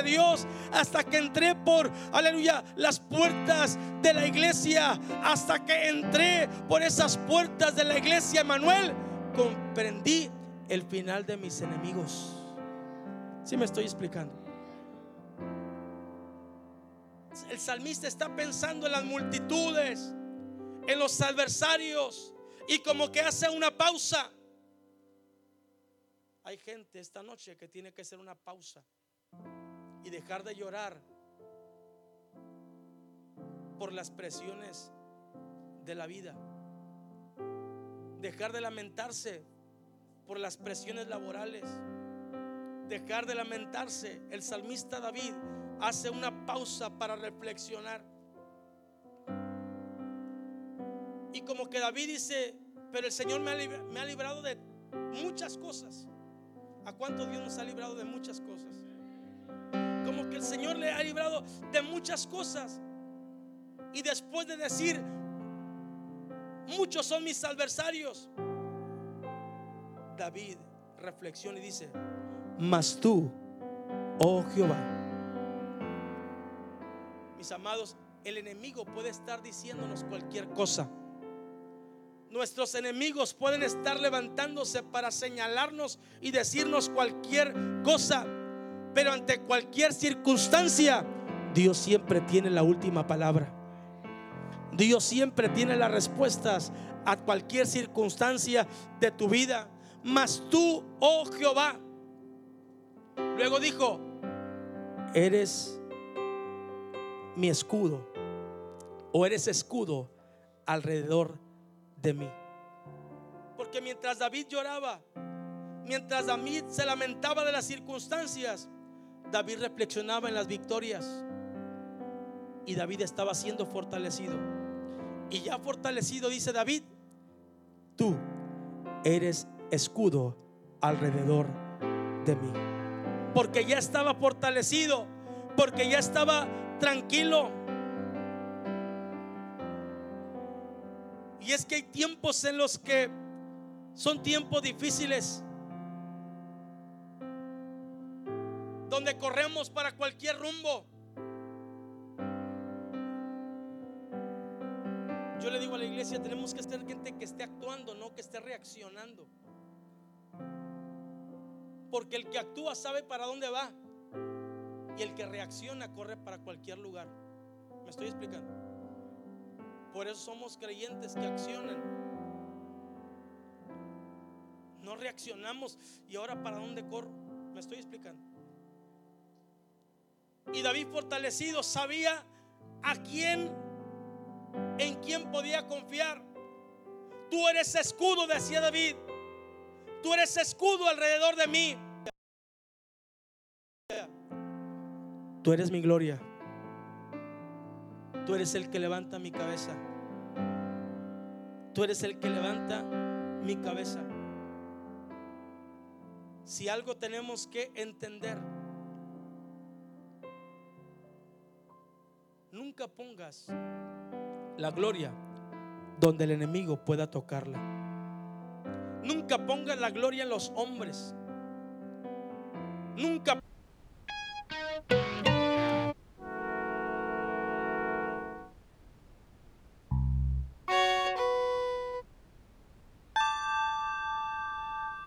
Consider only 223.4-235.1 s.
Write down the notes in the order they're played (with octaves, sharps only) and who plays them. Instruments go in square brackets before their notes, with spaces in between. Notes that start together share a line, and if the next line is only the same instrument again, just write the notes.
[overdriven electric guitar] G#5
D#4
[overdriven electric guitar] G#3 F#4 [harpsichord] B4
[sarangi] D4 [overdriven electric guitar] B4 [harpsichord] C5 A#5
[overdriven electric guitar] A#2
[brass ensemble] F#2 E3 A3 F#4 A#4
[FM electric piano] C2
[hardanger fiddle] F#4 C#5 [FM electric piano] C#6
[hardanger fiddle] B4
[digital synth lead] A5 [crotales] D6 G6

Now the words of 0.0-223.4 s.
Dios, hasta que entré por, aleluya, las puertas de la iglesia, hasta que entré por esas puertas de la iglesia, Manuel, comprendí el final de mis enemigos. Si me estoy explicando? El salmista está pensando en las multitudes, en los adversarios, y como que hace una pausa hay gente esta noche que tiene que hacer una pausa y dejar de llorar por las presiones de la vida. Dejar de lamentarse por las presiones laborales. Dejar de lamentarse. El salmista David hace una pausa para reflexionar. Y como que David dice, pero el Señor me ha, librado de muchas cosas. ¿A cuánto Dios nos ha librado de muchas cosas? Como que el Señor le ha librado de muchas cosas. Y después de decir, muchos son mis adversarios. David reflexiona y dice, mas tú, oh Jehová, mis amados, el enemigo puede estar diciéndonos cualquier cosa. Nuestros enemigos pueden estar levantándose para señalarnos y decirnos cualquier cosa. Pero ante cualquier circunstancia, Dios siempre tiene la última palabra. Dios siempre tiene las respuestas a cualquier circunstancia de tu vida. Mas tú, oh Jehová, luego dijo, eres mi escudo o eres escudo alrededor de mí. Porque mientras David lloraba, mientras David se lamentaba de las circunstancias, David reflexionaba en las victorias. Y David estaba siendo fortalecido. Y ya fortalecido, dice David, tú eres escudo alrededor de mí. Porque ya estaba fortalecido, porque ya estaba tranquilo. Y es que hay tiempos en los que son tiempos difíciles. Donde corremos para cualquier rumbo. Yo le digo a la iglesia, tenemos que ser gente que esté actuando, no que esté reaccionando. Porque el que actúa sabe para dónde va. Y el que reacciona corre para cualquier lugar. ¿Me estoy explicando? Por eso somos creyentes que accionan. No reaccionamos y ahora para dónde corro. Me estoy explicando. Y David fortalecido sabía a quién, en quién podía confiar. Tú eres escudo, decía David. Tú eres escudo alrededor de mí. Tú eres mi gloria. Tú eres el que levanta mi cabeza. Tú eres el que levanta mi cabeza. Si algo tenemos que entender, nunca pongas la gloria donde el enemigo pueda tocarla. Nunca pongas la gloria en los hombres. Nunca